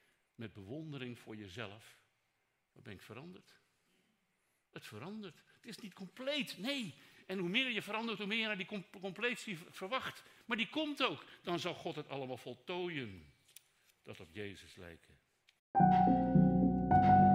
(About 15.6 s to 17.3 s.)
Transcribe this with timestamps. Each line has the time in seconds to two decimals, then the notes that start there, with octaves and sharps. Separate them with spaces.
15.75 G5
15.80 B1 F#5
16.07 C4
16.35 B1
16.63 C4
16.91 G1 F#5
17.09 F#5
17.18 G3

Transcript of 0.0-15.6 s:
met bewondering voor jezelf, wat ben ik veranderd? Het verandert. Het is niet compleet. Nee, en hoe meer je verandert, hoe meer je naar die completie verwacht. Maar die komt ook. Dan zal God het allemaal voltooien. Dat op Jezus lijken.